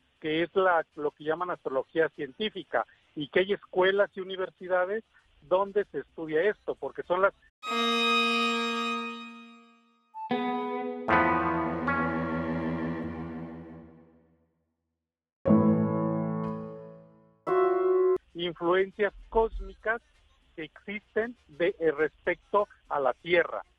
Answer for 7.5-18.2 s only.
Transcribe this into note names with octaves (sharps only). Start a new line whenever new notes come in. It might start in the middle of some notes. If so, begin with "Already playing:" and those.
A#3 D#6
A5
B3 G#4
E2 A2 F3 B3
C#4
A2 E3 C#5
F4 F#4 C#5 E5